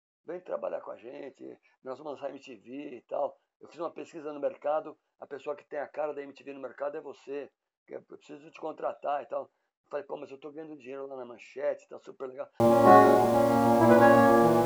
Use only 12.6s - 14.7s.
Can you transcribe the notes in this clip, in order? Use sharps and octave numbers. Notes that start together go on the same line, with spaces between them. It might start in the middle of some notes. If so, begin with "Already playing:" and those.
Already playing: A#2
C#4
G#3 F#4
A#2
A#2
C#4
A#3
A#2
A#2 E4
B4
C#4
C#5
A#3
A#2
E3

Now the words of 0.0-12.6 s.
vem trabalhar com a gente, nós vamos lançar MTV e tal. Eu fiz uma pesquisa no mercado, a pessoa que tem a cara da MTV no mercado é você, que eu preciso te contratar e tal. Eu falei, pô, mas eu tô ganhando dinheiro lá na manchete, tá super legal.